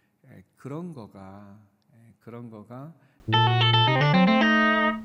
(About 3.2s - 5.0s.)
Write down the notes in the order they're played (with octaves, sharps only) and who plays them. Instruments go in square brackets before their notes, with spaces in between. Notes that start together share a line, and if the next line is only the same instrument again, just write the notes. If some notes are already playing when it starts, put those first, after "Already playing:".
[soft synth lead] A2
[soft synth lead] A#2 [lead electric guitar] A4
[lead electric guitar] F#4
A4
A4
[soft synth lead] C3 [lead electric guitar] D#4
[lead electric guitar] C4
[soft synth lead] D3 [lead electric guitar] D4
[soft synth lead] F#3 [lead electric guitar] C4
[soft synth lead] A3 [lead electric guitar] C4
[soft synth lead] A3 [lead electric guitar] D#4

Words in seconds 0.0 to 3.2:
예, 그런 거가, 예, 그런 거가